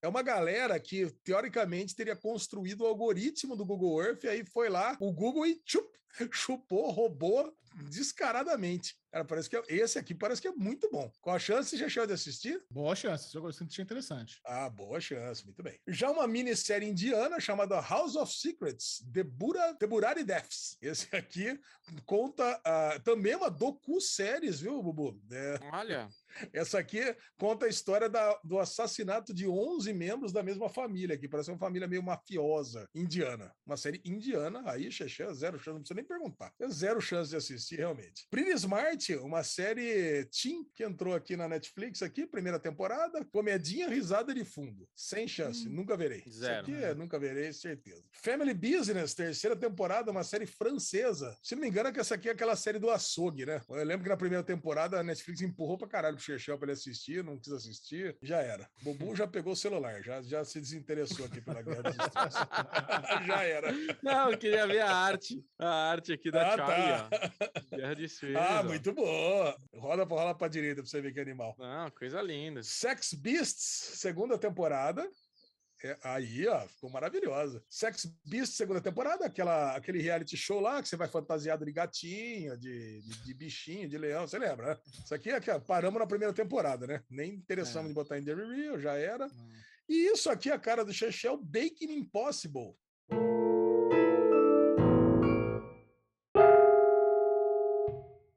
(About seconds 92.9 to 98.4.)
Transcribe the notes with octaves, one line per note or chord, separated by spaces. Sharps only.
A#2 A3 F4 A#4
E4 A4 B4
D4 D5 E6
E1 A1 F#3 B3
C#6 F6 D7
G4 G#4 E5 F5